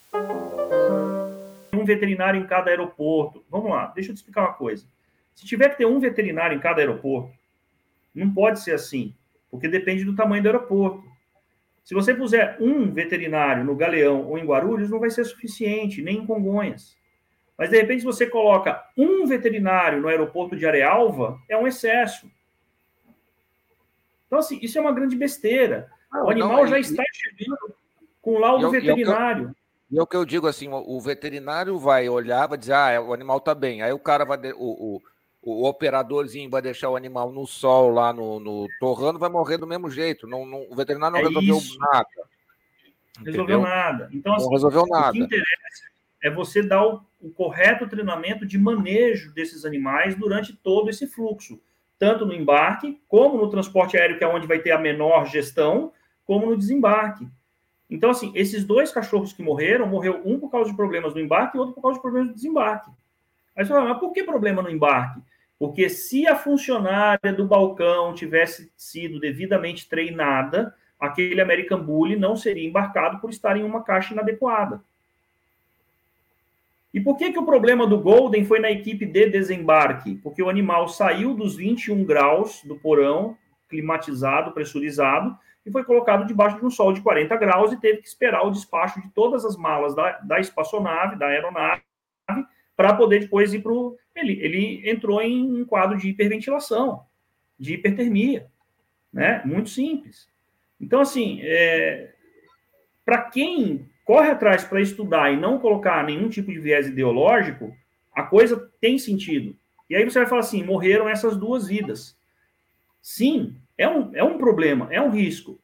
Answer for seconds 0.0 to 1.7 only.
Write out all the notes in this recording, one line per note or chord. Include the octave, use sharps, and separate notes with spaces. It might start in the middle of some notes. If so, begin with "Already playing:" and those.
G3 G#4
G#4
F2
F2
D5
D#3 C5
G3